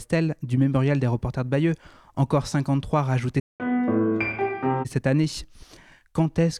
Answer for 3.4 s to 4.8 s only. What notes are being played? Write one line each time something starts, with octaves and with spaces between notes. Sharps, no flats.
B3
A2
D7
G4
C3